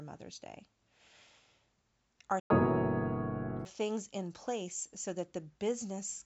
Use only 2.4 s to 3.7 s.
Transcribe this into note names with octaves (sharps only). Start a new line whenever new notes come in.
G1 B2 E3 A#3 C#5 D#6